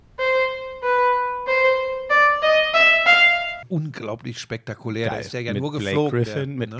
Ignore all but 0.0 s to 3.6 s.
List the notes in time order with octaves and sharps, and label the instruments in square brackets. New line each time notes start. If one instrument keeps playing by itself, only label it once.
[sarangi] C5
B4
C5
D5
D#5
E5
F5